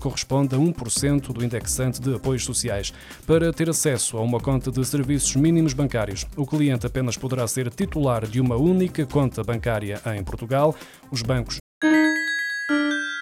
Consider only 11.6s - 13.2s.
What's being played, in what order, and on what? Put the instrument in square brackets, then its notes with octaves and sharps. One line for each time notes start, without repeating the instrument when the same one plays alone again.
[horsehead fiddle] D#4 [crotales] G#6
[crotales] B6
G#6
B6
G#6
B6
G#6
[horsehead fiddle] D4 [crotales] F6
[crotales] G6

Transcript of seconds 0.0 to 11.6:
corresponde a 1% do indexante de apoios sociais. Para ter acesso a uma conta de serviços mínimos bancários, o cliente apenas poderá ser titular de uma única conta bancária em Portugal. Os bancos